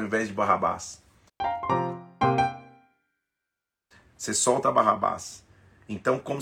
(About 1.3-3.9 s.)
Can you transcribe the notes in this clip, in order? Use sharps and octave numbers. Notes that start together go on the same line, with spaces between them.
G5
F5 A#5
C6
C3 F3 C4 A#5 D6
C3 A#3 G5 C6
G5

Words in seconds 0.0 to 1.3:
invés de Barrabás.